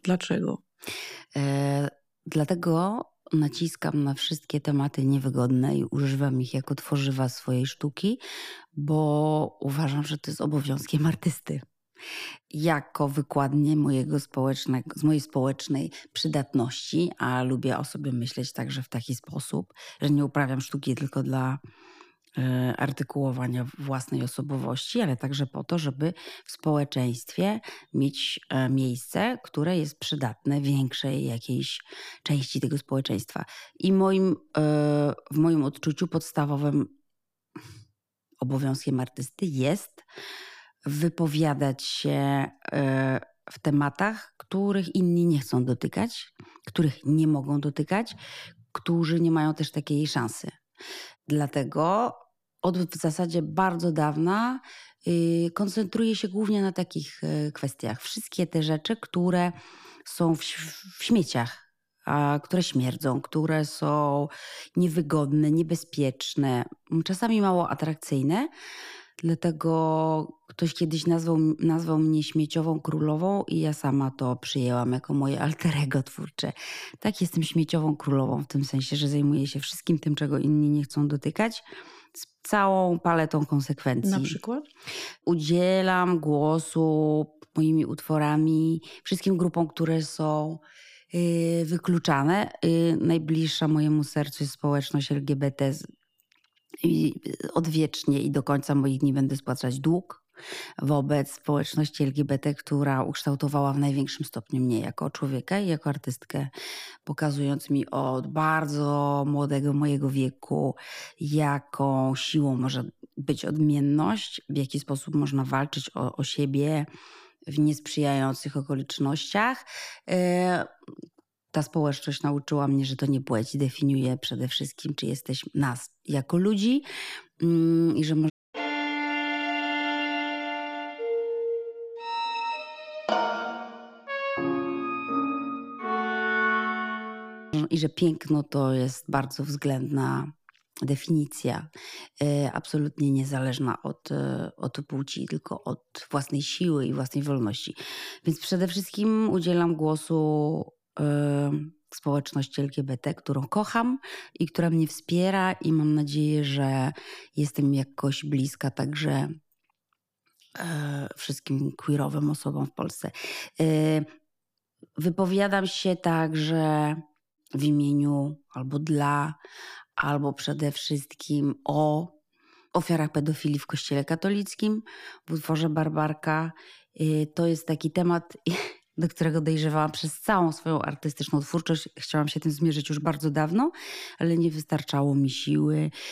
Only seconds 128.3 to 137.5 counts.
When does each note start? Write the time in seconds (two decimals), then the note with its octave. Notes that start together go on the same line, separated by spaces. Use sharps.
128.55 D4 F5
130.99 A#4
131.99 A#5 E6
132.56 D#5
133.09 A#3 F#5
134.08 C#5
134.37 A#2 C#3 F3 D#6
135.08 A#3 C#4 D4
135.81 A3 F#4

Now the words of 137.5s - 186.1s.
i że piękno to jest bardzo względna definicja, e, absolutnie niezależna od, e, od płci, tylko od własnej siły i własnej wolności. Więc przede wszystkim udzielam głosu społeczności LGBT, którą kocham i która mnie wspiera, i mam nadzieję, że jestem jakoś bliska także e, wszystkim queerowym osobom w Polsce. Wypowiadam się także w imieniu albo dla, albo przede wszystkim o ofiarach pedofilii w Kościele katolickim w utworze Barbarka. E, to jest taki temat do którego dojrzewałam przez całą swoją artystyczną twórczość. Chciałam się tym zmierzyć już bardzo dawno, ale nie wystarczało mi siły